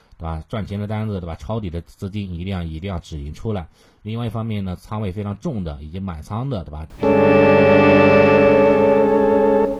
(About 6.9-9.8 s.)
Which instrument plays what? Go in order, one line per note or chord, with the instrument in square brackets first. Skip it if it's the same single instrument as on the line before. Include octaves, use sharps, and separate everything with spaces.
[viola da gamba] G2 D3 D4 [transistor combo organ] G#3 C#4 A4 [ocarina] C#5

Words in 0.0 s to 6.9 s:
对吧？赚钱的单子，对吧？抄底的资金一定要一定要止盈出来。另外一方面呢，仓位非常重的，以及满仓的，对吧？